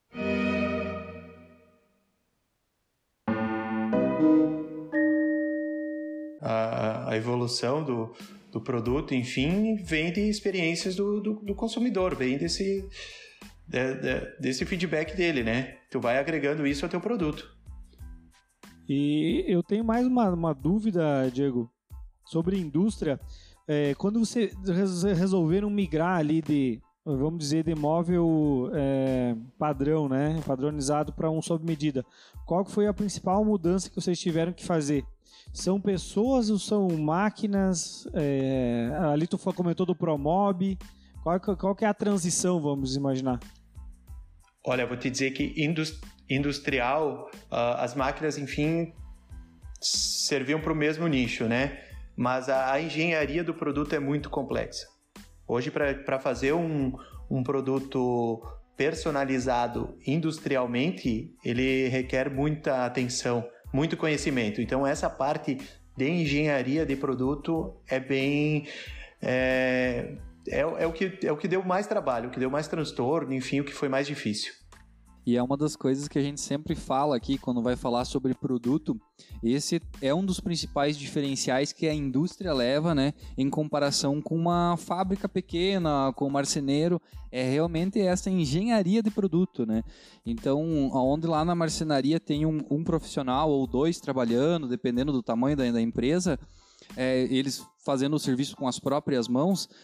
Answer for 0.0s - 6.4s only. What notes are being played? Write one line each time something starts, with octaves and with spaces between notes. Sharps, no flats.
F2 G3 B3 A#4 D#5
A2
C2 B4 D#5
D#3
D#4 D5 A#6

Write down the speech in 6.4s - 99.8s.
A, a evolução do, do produto, enfim, vem de experiências do, do, do consumidor, vem desse, de, de, desse feedback dele, né? Tu vai agregando isso ao teu produto. E eu tenho mais uma, uma dúvida, Diego, sobre indústria. É, quando você resolveram migrar ali de vamos dizer, de móvel é, padrão, né, padronizado para um sob medida. Qual foi a principal mudança que vocês tiveram que fazer? São pessoas ou são máquinas? É, ali tu comentou do Promob. Qual, qual que é a transição, vamos imaginar? Olha, vou te dizer que industrial, uh, as máquinas, enfim, serviam para o mesmo nicho, né? Mas a, a engenharia do produto é muito complexa. Hoje, para fazer um, um produto personalizado industrialmente, ele requer muita atenção, muito conhecimento. Então, essa parte de engenharia de produto é bem. É, é, é, o que, é o que deu mais trabalho, o que deu mais transtorno, enfim, o que foi mais difícil. E é uma das coisas que a gente sempre fala aqui quando vai falar sobre produto. Esse é um dos principais diferenciais que a indústria leva, né, em comparação com uma fábrica pequena, com um marceneiro, é realmente essa engenharia de produto, né? Então, onde lá na marcenaria tem um, um profissional ou dois trabalhando, dependendo do tamanho da, da empresa, é, eles fazendo o serviço com as próprias mãos,